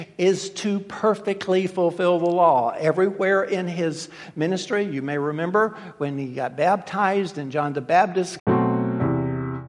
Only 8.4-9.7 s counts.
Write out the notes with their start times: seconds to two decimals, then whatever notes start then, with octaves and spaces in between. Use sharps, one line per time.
8.47 B2 F#3 A3 C4 F#4
9.00 E2 C3 E3